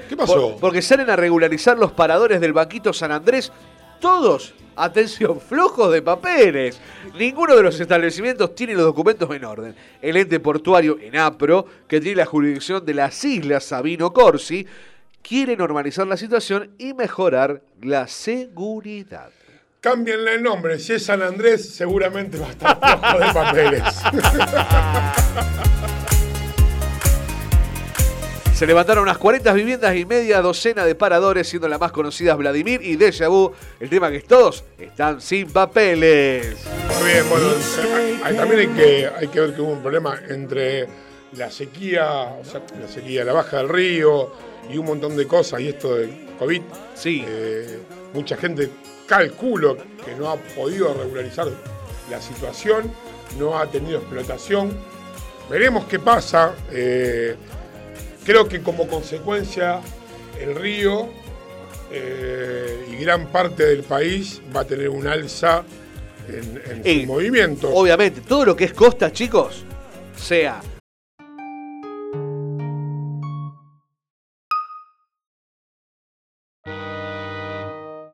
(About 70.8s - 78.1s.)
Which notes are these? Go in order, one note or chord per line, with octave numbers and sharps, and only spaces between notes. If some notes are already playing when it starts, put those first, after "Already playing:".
D4
G5
G#4
D3
A#3
C#6
D#6
G2 D#3 B4 D#5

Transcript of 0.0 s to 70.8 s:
¿Qué pasó? porque salen a regularizar los paradores del banquito San Andrés, todos, atención, flojos de papeles. Ninguno de los establecimientos tiene los documentos en orden. El ente portuario ENAPRO, que tiene la jurisdicción de las islas Sabino Corsi, quiere normalizar la situación y mejorar la seguridad. Cámbienle el nombre. Si es San Andrés, seguramente va a estar flojo de papeles. Se levantaron unas 40 viviendas y media docena de paradores, siendo las más conocidas Vladimir y Deja Vu. El tema que es todos están sin papeles. Muy bien, bueno, hay- también hay que, hay que ver que hubo un problema entre la sequía, o sea, la sequía, la baja del río y un montón de cosas, y esto del COVID. Sí. Eh, mucha gente calculo que no ha podido regularizar la situación, no ha tenido explotación. Veremos qué pasa. eh, creo que como consecuencia el río eh, y gran parte del país va a tener un alza en, en Y, sus movimientos. Obviamente, todo lo que es costa, chicos, sea